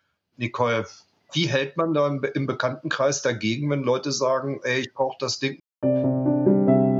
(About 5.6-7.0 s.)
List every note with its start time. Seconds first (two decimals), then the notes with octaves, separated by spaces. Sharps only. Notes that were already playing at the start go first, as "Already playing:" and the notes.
5.83 C3 D5
6.04 C3
6.26 D4
6.46 G3
6.67 C3 E5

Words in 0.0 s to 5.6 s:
Nicole, wie hält man da im, Bekanntenkreis dagegen, wenn Leute sagen, ey, ich brauche das Ding